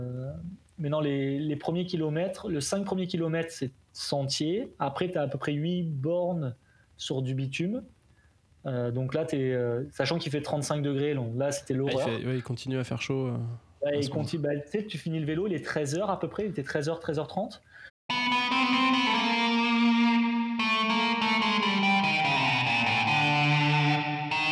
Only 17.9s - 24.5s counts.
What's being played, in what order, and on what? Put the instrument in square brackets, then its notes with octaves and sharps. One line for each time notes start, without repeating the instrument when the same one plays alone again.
[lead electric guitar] B3
B3
C4
B3
C4
B3
A3
A#3
A3
A#3
A3
G#3
G3
G3
D#3
C#3
C3
B2
A#2
A2
D3
D#3